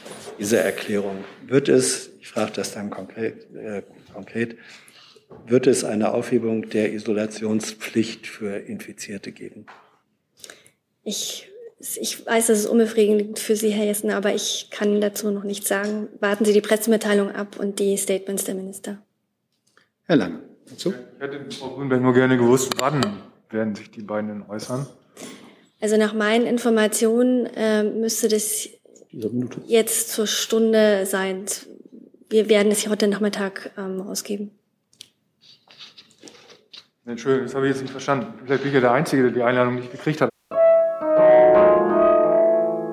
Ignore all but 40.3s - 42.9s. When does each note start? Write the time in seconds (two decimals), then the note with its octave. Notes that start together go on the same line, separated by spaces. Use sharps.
40.51 C#5 E5
41.01 D#4
41.16 D3 D#3 F3 F#3
41.54 F3 G#3 A#3 C#5
41.89 A3 D#4 D#5
42.23 E3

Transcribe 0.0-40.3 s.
dieser Erklärung. Wird es, ich frage das dann konkret, äh, konkret, wird es eine Aufhebung der Isolationspflicht für Infizierte geben? Ich, ich weiß, das ist unbefriedigend für Sie, Herr Jessen, aber ich kann dazu noch nichts sagen. Warten Sie die Pressemitteilung ab und die Statements der Minister. Herr Lang, dazu? Ich hätte Frau Grünberg nur gerne gewusst, wann werden sich die beiden äußern? Also nach meinen Informationen äh, müsste das jetzt zur Stunde sein. Wir werden es heute Nachmittag ähm, rausgeben. Entschuldigung, das habe ich jetzt nicht verstanden. Vielleicht bin ich ja der Einzige, der die Einladung nicht gekriegt hat.